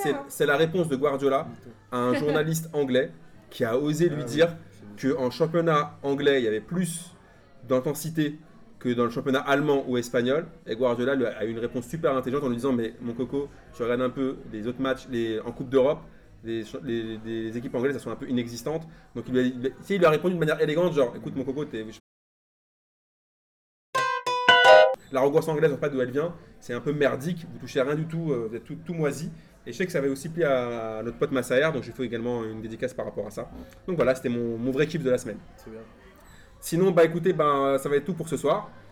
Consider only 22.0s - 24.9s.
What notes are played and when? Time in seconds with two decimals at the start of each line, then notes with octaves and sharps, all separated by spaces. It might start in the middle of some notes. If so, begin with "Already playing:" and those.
23.95 B4 C5
24.27 B4
24.49 B4 F5
24.65 C5 D#5 F5 G5 B5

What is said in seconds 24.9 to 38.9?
l'arrogance anglaise, on sait pas d'où elle vient, c'est un peu merdique, vous touchez à rien du tout, euh, vous êtes tout, tout moisi. Et je sais que ça avait aussi plu à, à notre pote Massaer, donc je lui fais également une dédicace par rapport à ça. Donc voilà, c'était mon, mon vrai kiff de la semaine. Bien. Sinon, bah écoutez, ben, ça va être tout pour ce soir.